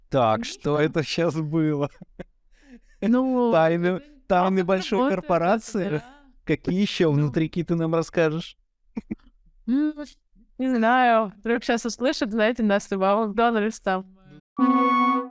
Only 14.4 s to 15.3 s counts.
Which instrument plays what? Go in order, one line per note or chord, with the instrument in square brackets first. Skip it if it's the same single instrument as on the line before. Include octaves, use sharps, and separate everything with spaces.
[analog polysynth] B3 [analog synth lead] C4 [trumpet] C#6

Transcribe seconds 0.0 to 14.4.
Так, что это сейчас было? Ну, тайны, тайны большой корпорации. Какие еще внутрики ты нам расскажешь? Ну, не знаю. Вдруг сейчас услышат, знаете, нас в Макдональдс там.